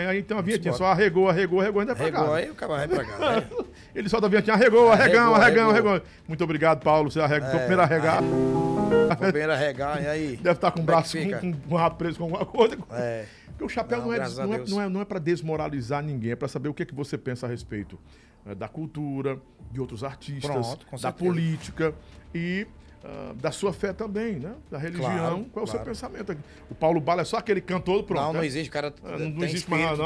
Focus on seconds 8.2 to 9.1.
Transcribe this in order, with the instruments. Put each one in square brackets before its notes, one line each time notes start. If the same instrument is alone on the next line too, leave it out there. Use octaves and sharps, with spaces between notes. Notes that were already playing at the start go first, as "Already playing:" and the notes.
Already playing: [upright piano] C3 E3
C3
E3
G#3
[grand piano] A#4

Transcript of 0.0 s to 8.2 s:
bem. Aí tem uma vinhetinha, só arregou, arregou, arregou, ainda é pra Regou casa. aí, o cara vai pra né? Ele solta a vinhetinha, arregou, arregão, Arregou, arregão, arregou. arregou. Muito obrigado, Paulo. Você arregou, foi o É, primeiro a arregar.